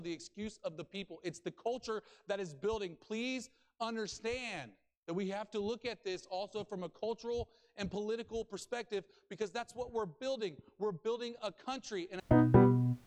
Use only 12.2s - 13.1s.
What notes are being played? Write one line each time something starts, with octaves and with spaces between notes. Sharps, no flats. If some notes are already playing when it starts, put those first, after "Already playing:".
B2 B3 D#4
B2 G3 B3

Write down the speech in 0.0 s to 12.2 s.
the excuse of the people. It's the culture that is building. Please understand that we have to look at this also from a cultural and political perspective because that's what we're building. We're building a country, and